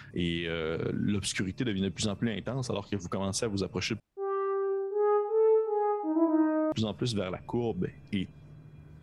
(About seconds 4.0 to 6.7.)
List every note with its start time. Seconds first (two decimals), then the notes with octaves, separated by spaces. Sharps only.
4.17 G4
4.91 G#4
5.29 A4
5.65 G#4
6.03 D#4
6.15 E4
6.28 D#4